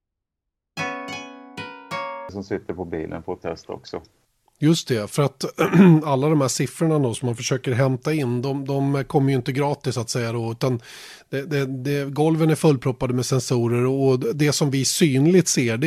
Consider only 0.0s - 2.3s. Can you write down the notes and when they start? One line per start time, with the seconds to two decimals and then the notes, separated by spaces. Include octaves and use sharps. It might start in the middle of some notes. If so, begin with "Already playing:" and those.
0.77 B3 C#4 E5 G#5
1.08 F#5 G#5
1.57 A#4 B4
1.91 A#3 C#5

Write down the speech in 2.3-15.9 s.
som sitter på bilen på test också. Just det, för att alla de här siffrorna då som man försöker hämta in, de, de kommer ju inte gratis att säga då, utan det, det, det, golven är fullproppade med sensorer och det som vi synligt ser, det,